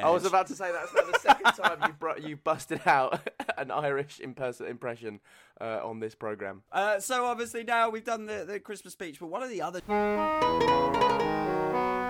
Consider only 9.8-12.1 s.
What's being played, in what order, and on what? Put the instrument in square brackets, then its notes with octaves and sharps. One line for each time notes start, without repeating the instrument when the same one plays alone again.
[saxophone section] G#3
D#4
[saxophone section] E2 [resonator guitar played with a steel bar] B4
[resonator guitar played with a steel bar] A#4
[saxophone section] C#3 [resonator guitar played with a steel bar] B4
[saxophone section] G#3 [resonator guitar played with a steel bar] A#4
[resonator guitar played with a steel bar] B4
A#4
[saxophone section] D#3 [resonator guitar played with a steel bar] A#4
[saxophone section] F#3
B3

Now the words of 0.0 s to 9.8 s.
I was about to say that's now the second time you brought you busted out an Irish imperson- impression uh, on this program. Uh, so obviously now we've done the, the Christmas speech, but one of the other